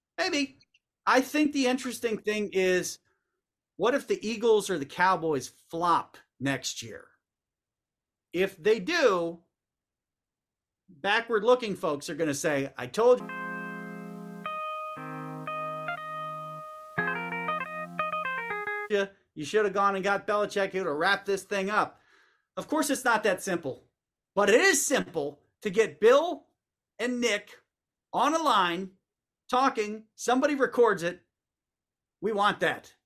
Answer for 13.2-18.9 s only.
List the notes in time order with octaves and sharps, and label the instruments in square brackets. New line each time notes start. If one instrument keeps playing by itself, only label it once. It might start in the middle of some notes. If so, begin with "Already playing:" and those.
Already playing: [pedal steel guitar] F3 G#3 C4
C5
D#5
D#3 C4
D#5
F5
D#5
F3 C4 G#4
C5
A#4
A#4
D#5
C5
D#5
D#5
D#5
C5
A#4
G#4
G#4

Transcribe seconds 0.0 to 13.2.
Maybe. I think the interesting thing is what if the Eagles or the Cowboys flop next year? If they do, backward looking folks are going to say, I told